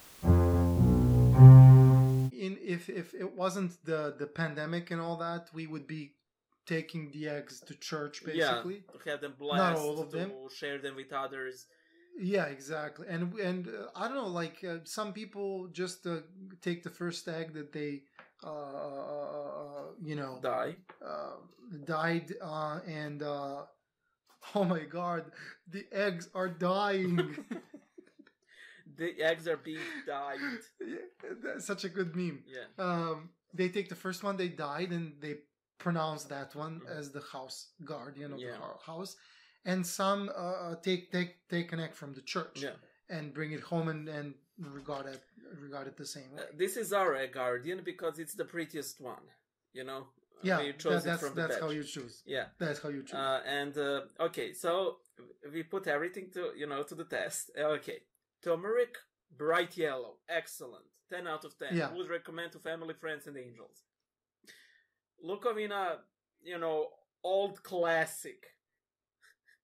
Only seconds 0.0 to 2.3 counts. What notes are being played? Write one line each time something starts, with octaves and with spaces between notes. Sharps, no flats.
F2
B1
C3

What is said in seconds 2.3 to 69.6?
in if if it wasn't the the pandemic and all that, we would be taking the eggs to church basically. Yeah, to have them blessed, all of to them. share them with others. Yeah, exactly. And and uh, I don't know, like uh, some people just uh, take the first egg that they, uh, uh, you know, Die. uh, died, uh, and uh, oh my god, the eggs are dying. The eggs are being dyed. Yeah, That's such a good meme. Yeah. Um, they take the first one, they died, and they pronounce that one Mhm. as the house guardian of Yeah. the house, and some uh, take take take an egg from the church Yeah. and bring it home and, and regard it regard it the same way. Uh, this is our egg guardian because it's the prettiest one. You know. yeah, we that- chose it that's that's how you choose. Yeah. That's how you choose. Uh, and uh, okay, so we put everything to you know to the test. Okay, turmeric, bright yellow, excellent, ten out of ten. Yeah. Would recommend to family, friends, and angels. Lukovina, you know, old classic.